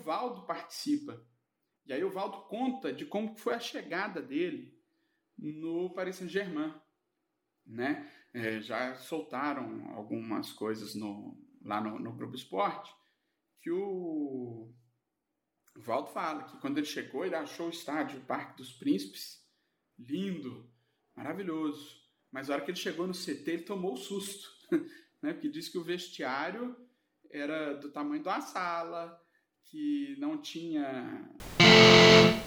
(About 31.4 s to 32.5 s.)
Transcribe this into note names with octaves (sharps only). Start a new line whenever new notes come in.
F3 A3